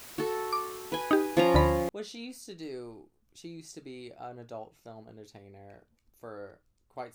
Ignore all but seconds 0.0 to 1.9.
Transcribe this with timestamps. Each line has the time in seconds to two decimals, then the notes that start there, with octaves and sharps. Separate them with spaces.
0.18 F#4 A4
0.53 D6
0.92 B4 G#5
1.11 D#4 G4
1.37 F3 C#4 A#5
1.54 D2 D3 B5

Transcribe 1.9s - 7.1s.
What she used to do, she used to be an adult film entertainer for quite